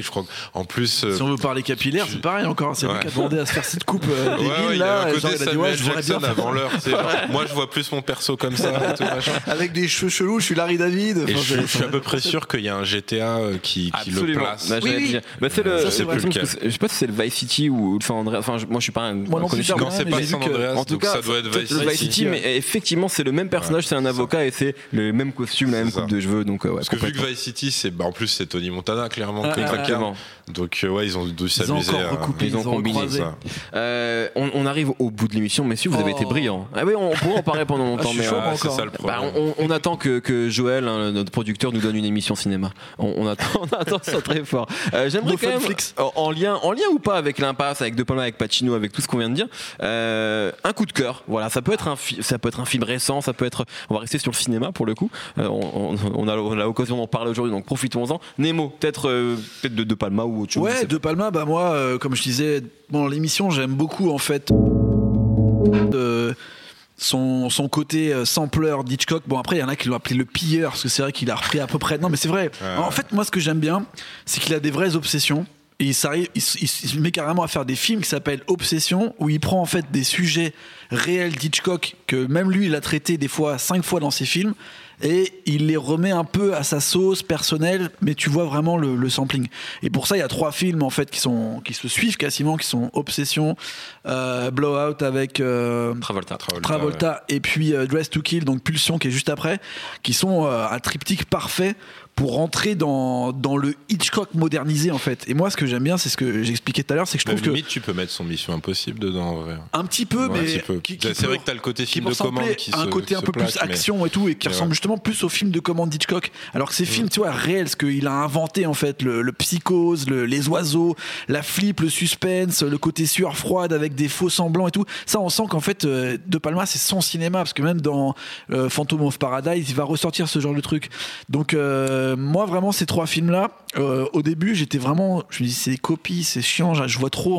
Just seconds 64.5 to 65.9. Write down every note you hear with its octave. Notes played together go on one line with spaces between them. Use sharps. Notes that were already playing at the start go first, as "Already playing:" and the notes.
Already playing: B1 A2 G#3
A2
G#3
A2
A2
G#3